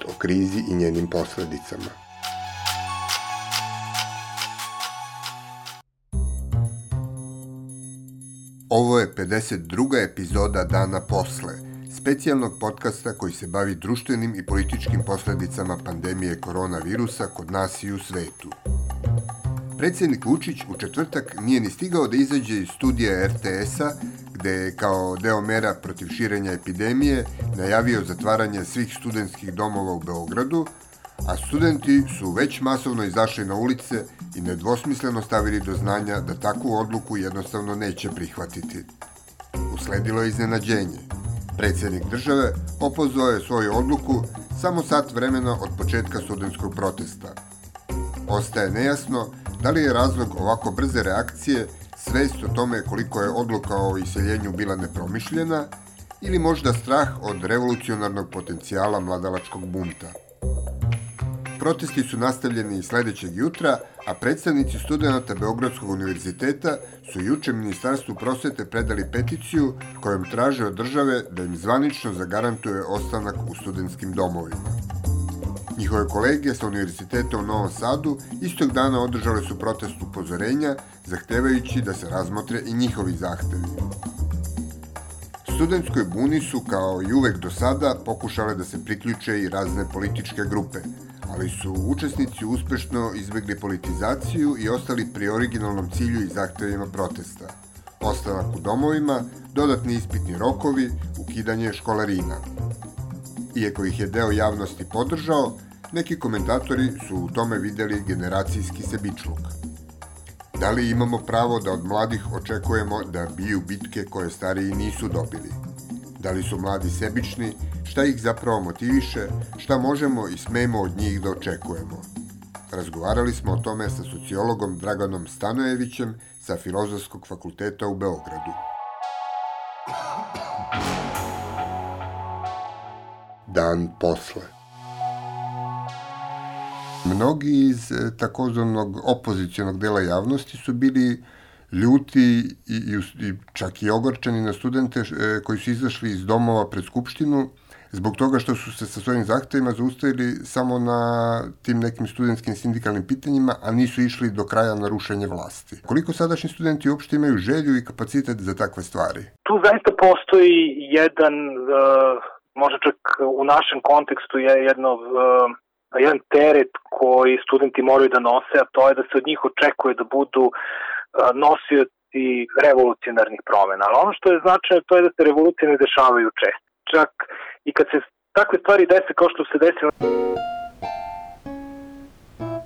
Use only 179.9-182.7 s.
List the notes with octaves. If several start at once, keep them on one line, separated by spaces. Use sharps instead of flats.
B3 C#4 F#4 A4 A#4
F5
F5 G5 A5
C#4
A#2 E4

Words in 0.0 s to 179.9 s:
o krizi i njenim posledicama. Ovo je 52. epizoda Dana posle, specijalnog podcasta koji se bavi društvenim i političkim posledicama pandemije koronavirusa kod nas i u svetu. Predsednik Vučić u četvrtak nije ni stigao da izađe iz studija RTS-a, gde je kao deo mera protiv širenja epidemije najavio zatvaranje svih studentskih domova u Beogradu, a studenti su već masovno izašli na ulice i nedvosmisleno stavili do znanja da takvu odluku jednostavno neće prihvatiti. Usledilo je iznenađenje. Predsednik države opozvao je svoju odluku samo sat vremena od početka studentskog protesta. Ostaje nejasno da li je razlog ovako brze reakcije svest o tome koliko je odluka o iseljenju bila nepromišljena ili možda strah od revolucionarnog potencijala mladalačkog bunta. Protesti su nastavljeni i sledećeg jutra, a predstavnici studenta Beogradskog univerziteta su juče Ministarstvu prosvete predali peticiju kojom traže od države da im zvanično zagarantuje ostanak u studentskim domovima. Njihove kolege sa Univerziteta u Novom Sadu istog dana održale su protest upozorenja, zahtevajući da se razmotre i njihovi zahtevi. Studentskoj buni su, kao i uvek do sada, pokušale da se priključe i razne političke grupe, ali su učesnici uspešno izbegli politizaciju i ostali pri originalnom cilju i zahtevima protesta. Ostanak u domovima, dodatni ispitni rokovi, ukidanje školarina. Iako ih je deo javnosti podržao, Neki komentatori su u tome videli generacijski sebičluk. Da li imamo pravo da od mladih očekujemo da biju bitke koje stariji nisu dobili? Da li su mladi sebični? Šta ih zapravo motiviše? Šta možemo i smemo od njih da očekujemo? Razgovarali smo o tome sa sociologom Draganom Stanojevićem sa Filozofskog fakulteta u Beogradu. Dan posle. Mnogi iz e, takozvanog opozicionog dela javnosti su bili ljuti i, i, i čak i ogorčeni na studente e, koji su izašli iz domova pred Skupštinu zbog toga što su se sa svojim zahtevima zaustavili samo na tim nekim studentskim sindikalnim pitanjima, a nisu išli do kraja na rušenje vlasti. Koliko sadašnji studenti uopšte imaju želju i kapacitet za takve stvari? Tu zaista postoji jedan, uh, možda čak u našem kontekstu je jedno uh, jedan teret koji studenti moraju da nose, a to je da se od njih očekuje da budu nosioci revolucionarnih promena. Ali ono što je značajno to je da se revolucije ne dešavaju čest. Čak i kad se takve stvari dese kao što se desilo,